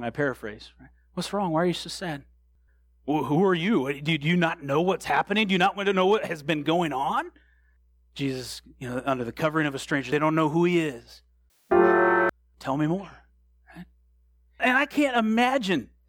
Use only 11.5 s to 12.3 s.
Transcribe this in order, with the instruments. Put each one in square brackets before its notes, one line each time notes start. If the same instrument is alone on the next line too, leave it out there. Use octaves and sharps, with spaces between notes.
[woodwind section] A2 F#3 A3 [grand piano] F4 G4